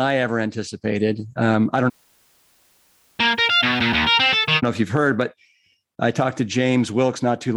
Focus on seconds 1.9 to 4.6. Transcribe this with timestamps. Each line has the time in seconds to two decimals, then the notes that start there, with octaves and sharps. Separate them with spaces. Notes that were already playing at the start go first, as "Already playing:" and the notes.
3.20 A#3
3.38 A#4
3.50 F5
3.63 B2
3.81 A#2
3.93 D#2
4.07 A#4
4.20 C4
4.32 A4
4.48 D#3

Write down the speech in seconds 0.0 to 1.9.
I ever anticipated. Um, I don't